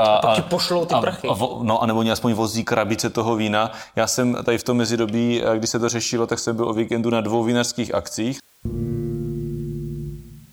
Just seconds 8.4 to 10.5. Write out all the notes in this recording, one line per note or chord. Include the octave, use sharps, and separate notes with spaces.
A1 D2 A#2